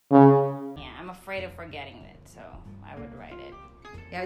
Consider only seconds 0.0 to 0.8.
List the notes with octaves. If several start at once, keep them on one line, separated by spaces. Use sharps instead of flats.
C#3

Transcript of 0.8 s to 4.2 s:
Yeah, I'm afraid of forgetting it, so I would write it. Yeah.